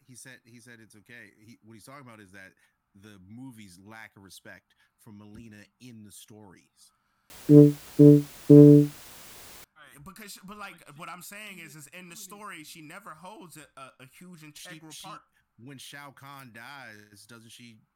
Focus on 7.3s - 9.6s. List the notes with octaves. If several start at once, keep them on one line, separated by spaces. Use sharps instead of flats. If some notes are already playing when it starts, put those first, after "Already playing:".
D3
D3
D3